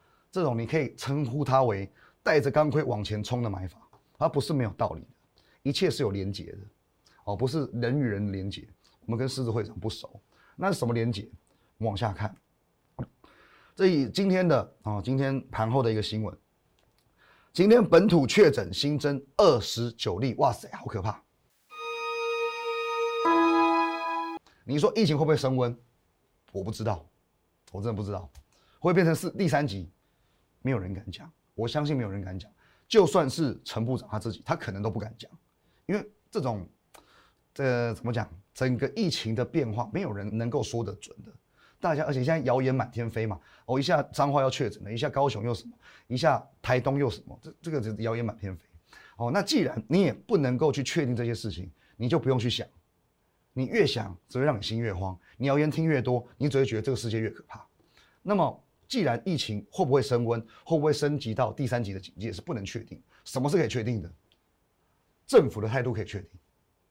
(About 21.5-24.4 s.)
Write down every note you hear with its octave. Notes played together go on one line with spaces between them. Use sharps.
A#4 D#6
E4 G#5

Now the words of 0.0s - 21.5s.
这种你可以称呼它为带着钢盔往前冲的买法，它不是没有道理的，一切是有连结的，哦，不是人与人连结。我们跟狮子会长不熟，那是什么连结？往下看，这以今天的啊，今天盘后的一个新闻。今天本土确诊新增二十九例，哇塞，好可怕！